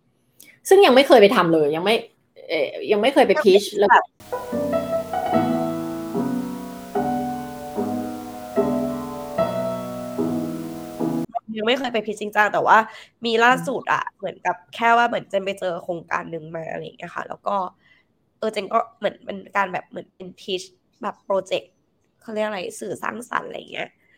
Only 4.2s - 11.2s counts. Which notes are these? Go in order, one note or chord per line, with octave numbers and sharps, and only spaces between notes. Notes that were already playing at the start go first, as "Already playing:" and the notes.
Already playing: G#2
B4
F#2 D3 F#3 B3 D5
E5
E5
F#5
F#5
A2 E3 B3 E5
C#3 F#3 B3
E2 D3 G#3 F#5
G#2 G#3 B3
E2 D3 G#3 E5
B2 F#3 B3 E5
G#2 E3 G#3 B3
C#3 E3 B3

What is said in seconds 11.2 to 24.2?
ยังไม่เคยไป pitch จริงจังแต่ว่า มีล่าสุดอะเหมือนกับแค่ว่าเหมือนเจนไปเจอโครงการหนึ่งมาอะไรอย่างเงี้ยค่ะ แล้วก็ เออเจนก็เหมือนเป็นการแบบเหมือนเป็น pitch แบบ project เขาเรียกอะไรสื่อสร้างสรรค์อะไรเงี้ย